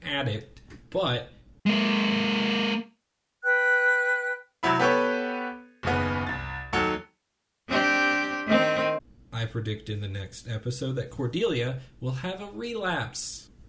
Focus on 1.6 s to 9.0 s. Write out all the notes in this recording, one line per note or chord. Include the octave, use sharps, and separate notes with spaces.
G#3 A#3
B4 G5 F#6
C3 F#3 E4 B5
B3 G4 A4 B4 C#5
F#1 D#2 C#3 B3
C2 A6
D#2 D#3 F#3 A4 C#7
C4 D4 G4
D#3 C4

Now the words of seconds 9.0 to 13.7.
I predict in the next episode that Cordelia will have a relapse.